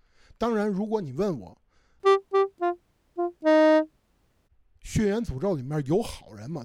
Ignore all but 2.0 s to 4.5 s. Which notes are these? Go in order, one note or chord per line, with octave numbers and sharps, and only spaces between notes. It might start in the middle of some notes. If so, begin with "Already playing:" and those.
G4
G4
F4
F4
D#4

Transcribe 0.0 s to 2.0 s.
当然，如果你问我，